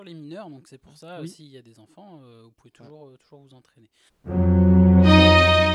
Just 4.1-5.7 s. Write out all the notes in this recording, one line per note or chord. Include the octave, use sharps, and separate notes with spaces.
F2 F#3
D#4 D#5